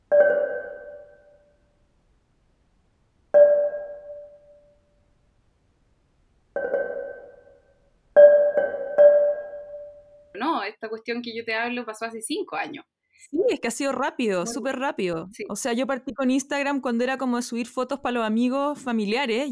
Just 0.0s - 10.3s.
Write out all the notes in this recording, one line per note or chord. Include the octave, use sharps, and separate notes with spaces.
D5
C#5
C5
C#5
D5
C#5
C5
C#5
D5
C#5
D5